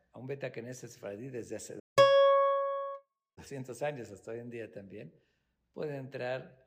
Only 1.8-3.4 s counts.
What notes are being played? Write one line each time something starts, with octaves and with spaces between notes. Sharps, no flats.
C#5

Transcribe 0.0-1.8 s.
a un beta keneset sefaradí desde hace